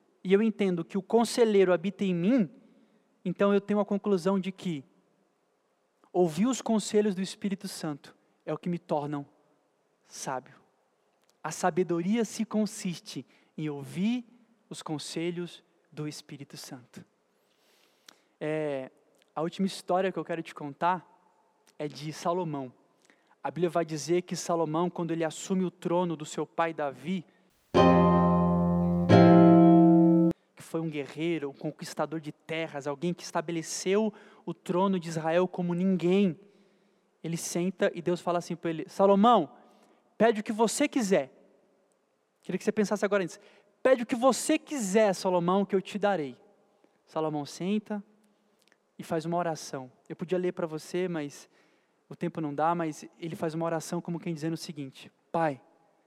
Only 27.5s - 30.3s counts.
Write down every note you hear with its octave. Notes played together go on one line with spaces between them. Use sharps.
F2 G4 C5 D#5
F3 E4 G4 D#5 F5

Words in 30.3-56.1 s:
que foi um guerreiro, um conquistador de terras, alguém que estabeleceu o trono de Israel como ninguém, ele senta e Deus fala assim para ele: Salomão, pede o que você quiser. Queria que você pensasse agora nisso. Pede o que você quiser, Salomão, que eu te darei. Salomão senta e faz uma oração. Eu podia ler para você, mas o tempo não dá, mas ele faz uma oração como quem dizendo o seguinte: Pai,